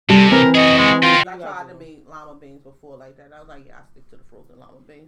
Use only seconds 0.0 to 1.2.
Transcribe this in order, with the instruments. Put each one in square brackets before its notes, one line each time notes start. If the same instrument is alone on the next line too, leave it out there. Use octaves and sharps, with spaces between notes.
[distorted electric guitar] C3 [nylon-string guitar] G3 A4
[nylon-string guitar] E3 C4 [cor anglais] A#4
[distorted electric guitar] F#4 G#4 [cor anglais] D#5
[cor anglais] G#3
[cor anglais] F4 [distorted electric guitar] D#5 G5